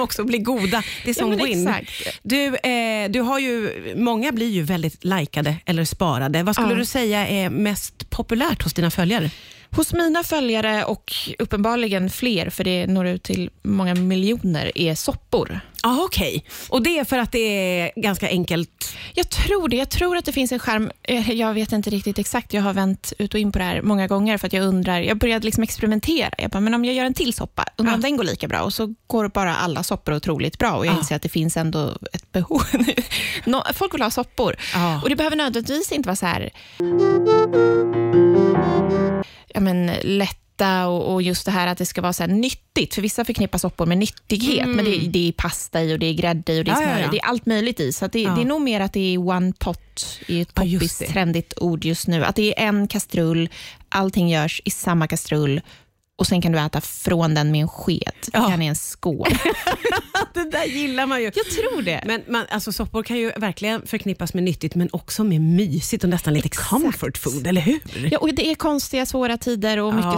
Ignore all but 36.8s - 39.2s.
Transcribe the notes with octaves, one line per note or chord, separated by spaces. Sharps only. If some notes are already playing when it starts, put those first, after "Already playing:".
Already playing: F3
A#2
G4
F3
A4
F3
A#2 A#4 C5
A#2
A#2
F3
G3 G4
E2
F4
G3
G4
G3